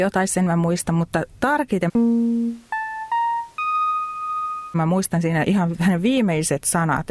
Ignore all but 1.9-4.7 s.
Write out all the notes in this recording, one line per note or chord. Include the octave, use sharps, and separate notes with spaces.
A#3
A5
A#5
D#6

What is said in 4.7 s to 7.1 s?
mä muistan siinä ihan hänen viimeiset sanat,